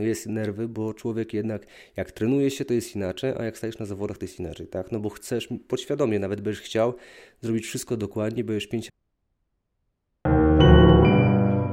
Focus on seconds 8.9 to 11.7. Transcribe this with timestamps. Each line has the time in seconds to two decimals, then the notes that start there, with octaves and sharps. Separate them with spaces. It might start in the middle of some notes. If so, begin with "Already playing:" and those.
10.25 D#2
10.59 D1 D#2 F3 F#4 B4 F#7
11.02 G2 B2 D7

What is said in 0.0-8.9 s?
jest nerwy, bo człowiek jednak jak trenuje się, to jest inaczej, a jak stajesz na zawodach, to jest inaczej, tak? No bo chcesz, podświadomie nawet będziesz chciał zrobić wszystko dokładnie, będziesz pięć